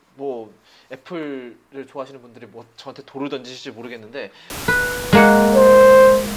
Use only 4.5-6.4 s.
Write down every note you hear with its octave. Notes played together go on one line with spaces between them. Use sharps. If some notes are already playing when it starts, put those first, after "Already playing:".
B4
G#3 A#3 F#5
C5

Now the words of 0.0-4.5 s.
뭐, 애플을 좋아하시는 분들이 뭐 저한테 돌을 던지실지 모르겠는데,